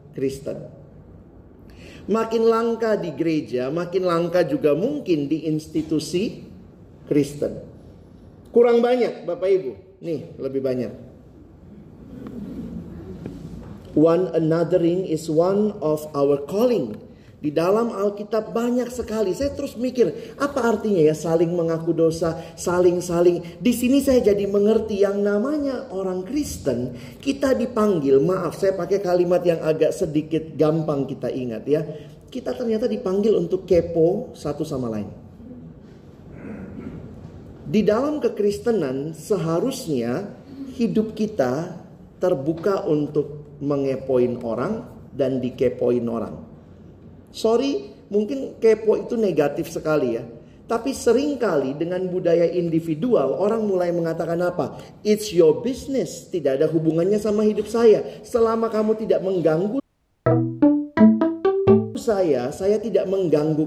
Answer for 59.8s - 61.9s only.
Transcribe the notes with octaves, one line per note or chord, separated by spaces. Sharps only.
B2 B3 E4
D4
A2 A3 E4
E4
G4
A2 A3 G4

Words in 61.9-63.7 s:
saya, saya tidak mengganggu